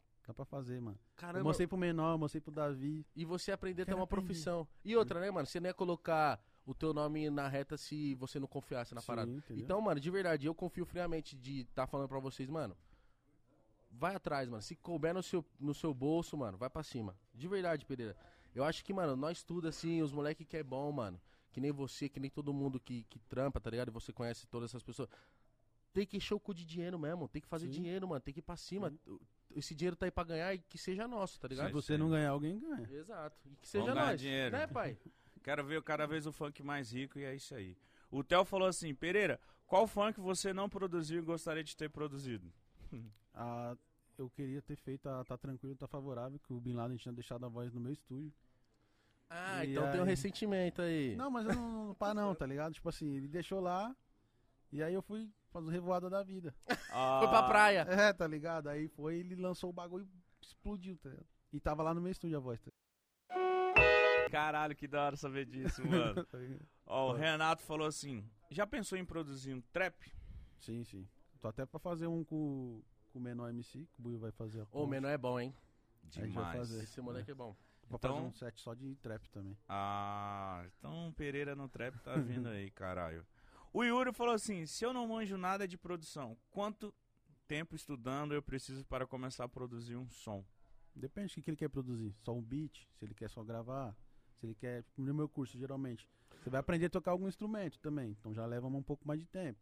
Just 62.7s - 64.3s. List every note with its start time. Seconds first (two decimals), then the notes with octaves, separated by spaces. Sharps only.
63.32 F#4
63.76 G#4 B4 D#5 E7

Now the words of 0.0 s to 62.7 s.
Dá pra fazer, mano. Caramba, Eu mostrei pro menor, mostrei pro Davi. e você aprender a ter Quero uma aprender. profissão. E outra, né, mano? Você não ia colocar o teu nome na reta se você não confiasse na Sim, parada. entendeu? Então, mano, de verdade, eu confio friamente de estar falando pra vocês, mano. Vai atrás, mano. Se couber no seu, no seu bolso, mano, vai pra cima. De verdade, Pereira. Eu acho que, mano, nós tudo assim, os moleque que é bom, mano. Que nem você, que nem todo mundo que, que trampa, tá ligado? E você conhece todas essas pessoas. Tem que encher o cu de dinheiro mesmo. Tem que fazer Sim. dinheiro, mano. Tem que ir pra cima. Esse dinheiro tá aí pra ganhar e que seja nosso, tá Se ligado? você não ganhar, alguém ganha. Exato. E que seja Vamos nós. dinheiro. Né, pai? Quero ver cada vez o funk mais rico e é isso aí. O Theo falou assim, Pereira, qual funk você não produziu e gostaria de ter produzido? Ah, eu queria ter feito a Tá Tranquilo, Tá Favorável, que o Bin Laden tinha deixado a voz no meu estúdio. Ah, E então tem um aí? ressentimento aí. Não, mas eu não, não pá não, tá ligado? Tipo assim, ele deixou lá, e aí eu fui fazer revoada da vida. Foi pra praia. É, tá ligado? Aí foi, ele lançou o bagulho e explodiu, tá ligado? E tava lá no meu estúdio a voz, tá?